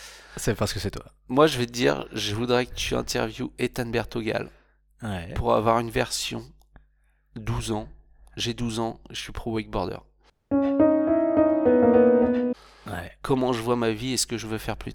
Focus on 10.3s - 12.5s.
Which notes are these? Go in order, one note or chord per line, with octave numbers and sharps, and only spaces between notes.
C#4
D#4
E4
D#4
B3
A#3
B3
B3